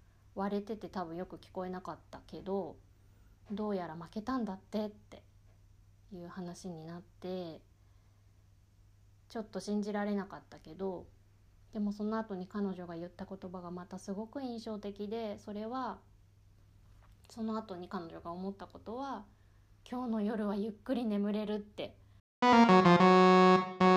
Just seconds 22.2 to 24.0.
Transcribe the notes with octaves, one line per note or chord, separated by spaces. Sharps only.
B3
A#3
F#3
F3
F#3
F#3